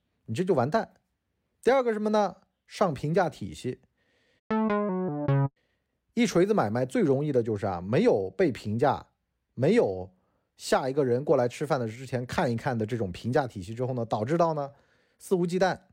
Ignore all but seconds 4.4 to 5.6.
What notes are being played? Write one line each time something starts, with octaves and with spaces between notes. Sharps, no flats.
A3
G#3
F#3
D3
C#3